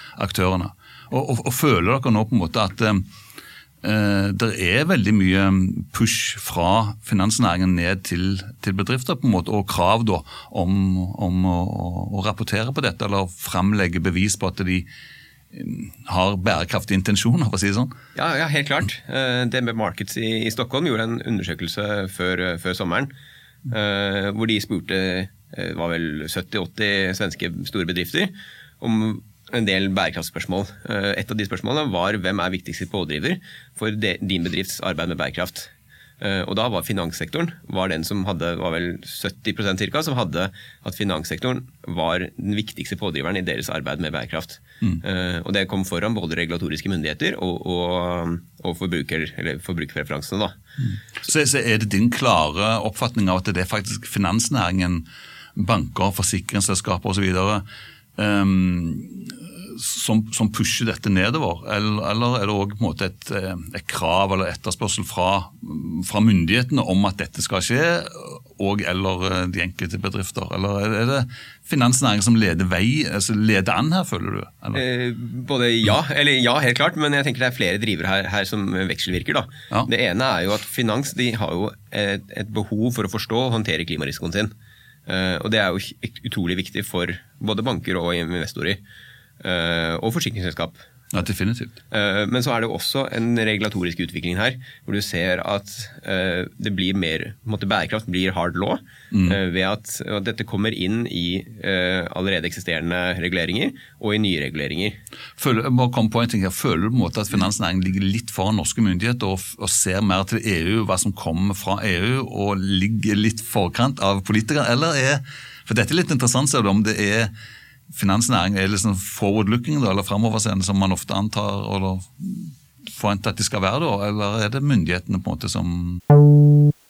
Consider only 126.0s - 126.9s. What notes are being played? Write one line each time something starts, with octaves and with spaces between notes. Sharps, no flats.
D3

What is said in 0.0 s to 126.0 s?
aktørene. Og, og, og Føler dere nå på en måte at Eh, det er veldig mye push fra finansnæringen ned til, til bedrifter på en måte, og krav da, om, om å, å rapportere på dette eller framlegge bevis på at de eh, har bærekraftige intensjoner, for å si det sånn. Ja, ja helt klart. Eh, DNB Markets i, i Stockholm gjorde en undersøkelse før, før sommeren eh, hvor de spurte eh, var vel 70-80 svenske store bedrifter om en del bærekraftspørsmål. Eh, Et av de spørsmålene var hvem er viktigste pådriver for din bedrifts arbeid med bærekraft. Eh, Og da var finanssektoren var den som hadde, var vel 70% cirka, som hadde at finanssektoren var den viktigste pådriveren i deres arbeid med bærekraft. Mm. Og det kom foran både regulatoriske myndigheter og, og, og forbruker, eller forbrukerpreferansene. Da. Så, så er det din klare oppfatning av at det er faktisk finansnæringen, banker, forsikringsselskaper osv. Um, som, som pusher dette nedover, eller, eller er det òg et, eh, et krav eller etterspørsel fra, fra myndighetene om at dette skal skje, og eller eh, de enkelte bedrifter? Eller er det finansnæringen som leder vei, altså leder an her, føler du? Eller? Eh, både ja, eller ja, helt klart, men jeg tenker det er flere drivere her, her som vekselvirker. Da. Ja. Det ene er jo at finans de har jo et, et behov for å forstå og håndtere klimarisikoen sin. Eh, og det er jo utrolig viktig for både banker og investorer. eh, og forsikringsselskap. Ja, definitivt. Eh, Men så er det jo også en regulatorisk utvikling her, hvor du ser at eh, det blir mer måte Bærekraft blir hard law mm. ved at, at dette kommer inn i eh, allerede eksisterende reguleringer og i nye reguleringer. Føler, bare kom på en ting her. Føler du på en måte at finansnæringen ligger litt foran norske myndigheter og, og ser mer til EU, hva som kommer fra EU, og ligger litt forkant av politikere, eller er For dette er litt interessant, ser du, om det er finansnæringen er liksom forward-looking, eller framoverseende, som man ofte antar eller forventer at de skal være, da, eller er det myndighetene på en måte som